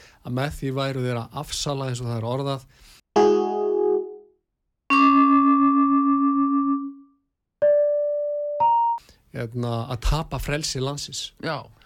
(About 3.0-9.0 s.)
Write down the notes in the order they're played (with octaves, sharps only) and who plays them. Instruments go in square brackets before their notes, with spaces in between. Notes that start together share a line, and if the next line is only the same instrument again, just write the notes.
[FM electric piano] G#3 E4 F#4 G#4
[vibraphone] C#4 D6
[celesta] D5
A#5